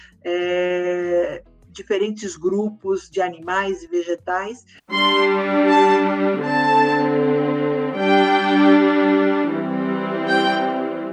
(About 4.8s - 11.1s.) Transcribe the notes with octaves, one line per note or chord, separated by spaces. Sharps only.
G3 D4 C6
A5
D3 C4 A5
G3 D4 G5
E3 G3 C4
G5